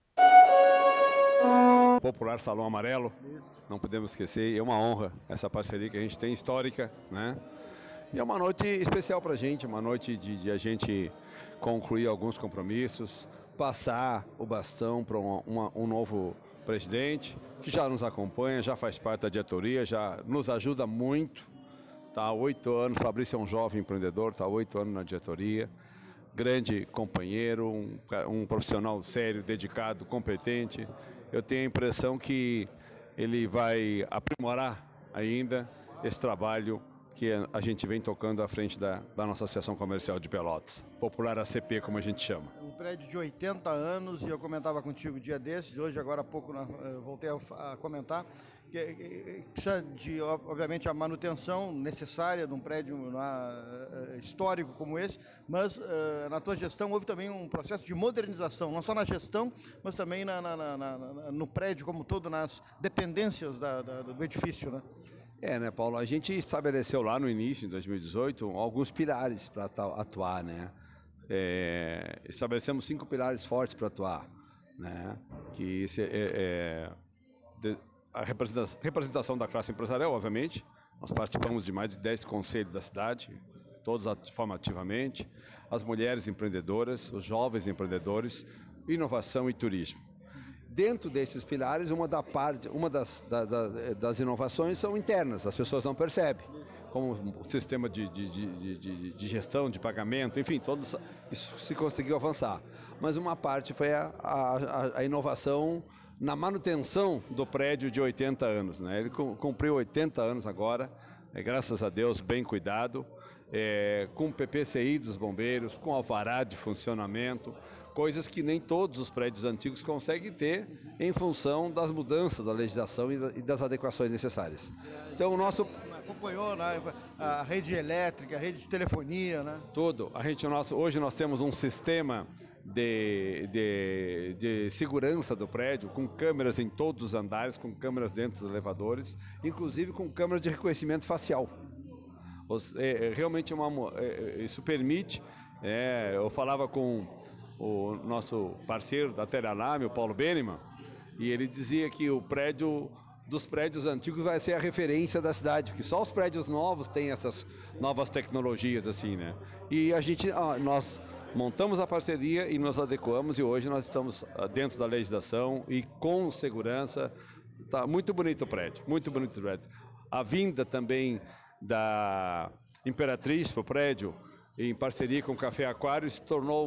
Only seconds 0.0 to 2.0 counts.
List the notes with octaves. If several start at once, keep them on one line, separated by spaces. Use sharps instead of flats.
F#5
C#5
B3